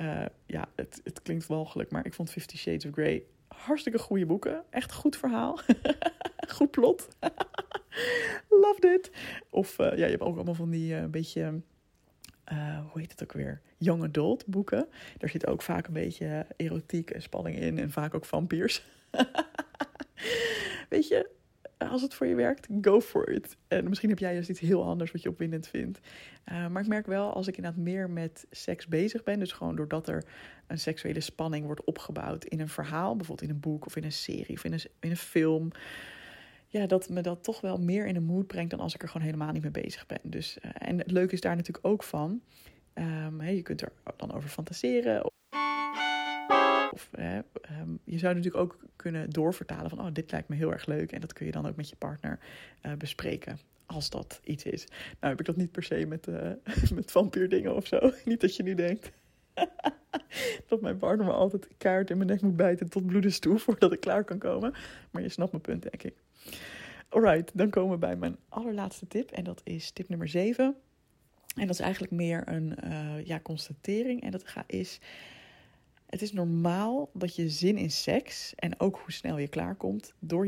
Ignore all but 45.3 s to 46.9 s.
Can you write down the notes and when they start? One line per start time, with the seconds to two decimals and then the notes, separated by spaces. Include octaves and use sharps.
45.52 D4 C#6
45.92 D4 F#5
46.50 C#4 E4 G4 G#4 C5 C#5 E5